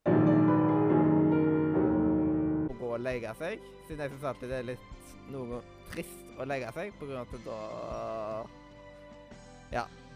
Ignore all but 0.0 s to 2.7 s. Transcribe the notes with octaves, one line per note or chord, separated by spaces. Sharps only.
A#1 G#2 D#3 F#3 D5
D5
B4
G#4
F#1 F#2 D#3 F#3 G#4
A#4
F1 D#2 D#3 F#3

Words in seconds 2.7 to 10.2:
å gå og legge seg. Siden jeg syns alltid det er litt noe trist å legge seg, på grunn av at da Ja.